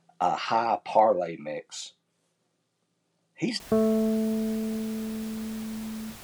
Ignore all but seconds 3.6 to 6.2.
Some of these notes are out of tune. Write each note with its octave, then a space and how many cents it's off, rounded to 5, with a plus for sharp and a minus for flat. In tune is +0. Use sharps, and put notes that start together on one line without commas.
A3 +0